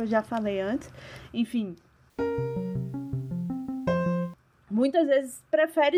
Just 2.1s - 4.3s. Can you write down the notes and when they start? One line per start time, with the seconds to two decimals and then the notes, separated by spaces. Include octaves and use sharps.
2.19 C#4 A#4
2.38 C3
2.56 F#3
2.75 C3
2.94 C#4
3.13 C3
3.31 F3
3.50 C4
3.68 C4
3.87 F3 C5
4.06 F3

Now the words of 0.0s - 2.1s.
eu já falei antes. Enfim,